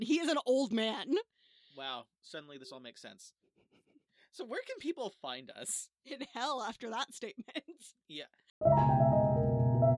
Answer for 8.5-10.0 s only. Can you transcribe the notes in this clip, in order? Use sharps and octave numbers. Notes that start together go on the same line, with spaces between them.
D#5
C#2 E5
A#5
G#5
B2
G5
C#2 E5
C#2 D#5
B2
A#4
B2
B2
B2
E5